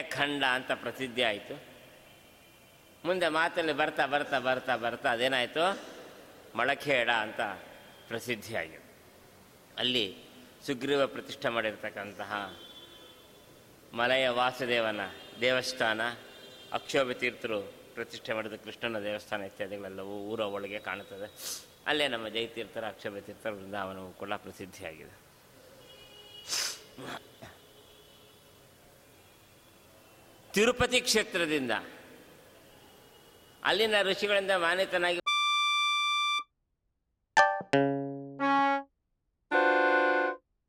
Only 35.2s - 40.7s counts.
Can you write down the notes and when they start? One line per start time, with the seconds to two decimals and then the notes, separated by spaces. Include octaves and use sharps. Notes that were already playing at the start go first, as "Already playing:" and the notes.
35.27 D6
37.37 D5 G5 A5
37.73 C#3
38.40 C#4
39.52 D4 F4 F#4 B4 C5